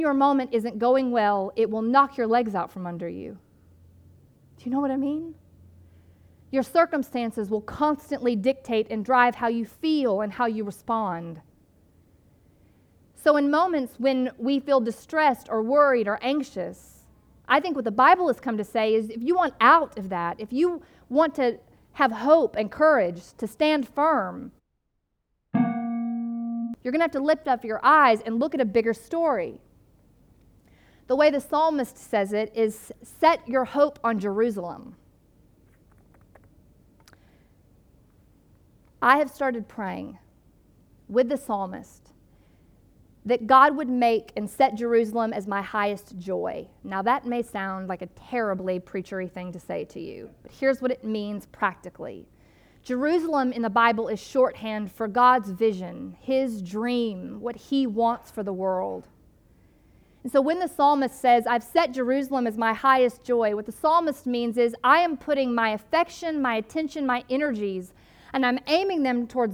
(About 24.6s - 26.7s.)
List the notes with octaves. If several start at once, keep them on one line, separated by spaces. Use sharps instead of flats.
A#3 F#5